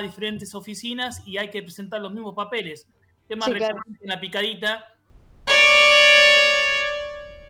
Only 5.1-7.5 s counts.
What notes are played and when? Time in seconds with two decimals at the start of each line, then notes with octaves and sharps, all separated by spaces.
5.47 C#5 D5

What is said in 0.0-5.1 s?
a diferentes oficinas y hay que presentar los mismos papeles. Tema Sí, claro. en la picadita,